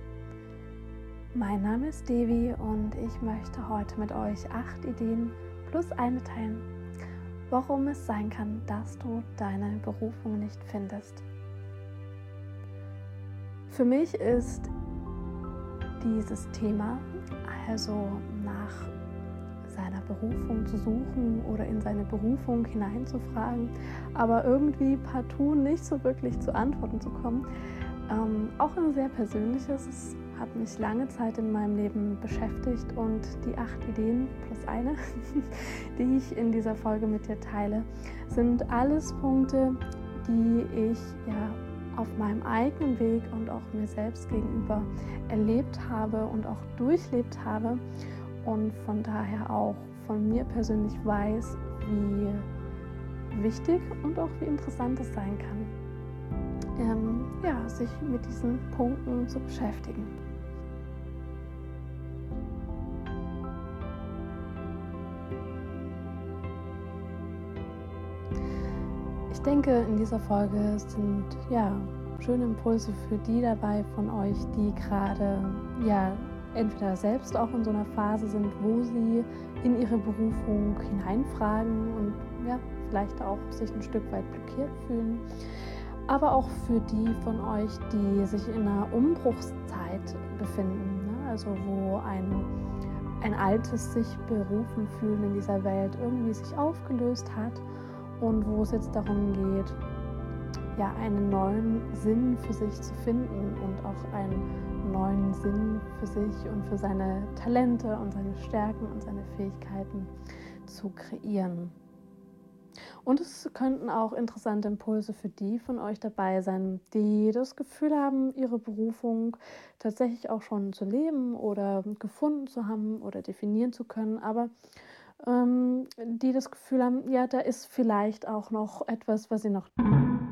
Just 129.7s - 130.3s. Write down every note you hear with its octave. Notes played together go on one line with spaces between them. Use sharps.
B3
G#3
C#3
B3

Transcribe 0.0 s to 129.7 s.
Mein Name ist Devi und ich möchte heute mit euch acht Ideen plus eine teilen, warum es sein kann, dass du deine Berufung nicht findest. Für mich ist dieses Thema, also nach seiner Berufung zu suchen oder in seine Berufung hineinzufragen, aber irgendwie partout nicht so wirklich zu Antworten zu kommen. Ähm, auch ein sehr persönliches. Es hat mich lange Zeit in meinem Leben beschäftigt und die acht Ideen plus eine, die ich in dieser Folge mit dir teile, sind alles Punkte, die ich ja auf meinem eigenen Weg und auch mir selbst gegenüber erlebt habe und auch durchlebt habe und von daher auch von mir persönlich weiß, wie wichtig und auch wie interessant es sein kann, ähm, ja, sich mit diesen Punkten zu beschäftigen. Ich denke, in dieser Folge sind ja schöne Impulse für die dabei von euch, die gerade ja entweder selbst auch in so einer Phase sind, wo sie in ihre Berufung hineinfragen und ja, vielleicht auch sich ein Stück weit blockiert fühlen. Aber auch für die von euch, die sich in einer Umbruchszeit befinden, ne? also wo ein, ein altes sich berufen fühlen in dieser Welt irgendwie sich aufgelöst hat und wo es jetzt darum geht, ja, einen neuen Sinn für sich zu finden und auch einen neuen Sinn für sich und für seine Talente und seine Stärken und seine Fähigkeiten zu kreieren. Und es könnten auch interessante Impulse für die von euch dabei sein, die das Gefühl haben, ihre Berufung tatsächlich auch schon zu leben oder gefunden zu haben oder definieren zu können, aber ähm, die das Gefühl haben, ja, da ist vielleicht auch noch etwas, was sie noch